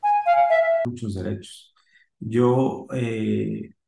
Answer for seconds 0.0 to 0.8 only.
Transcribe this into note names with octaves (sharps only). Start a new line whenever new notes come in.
G#5
F5
E5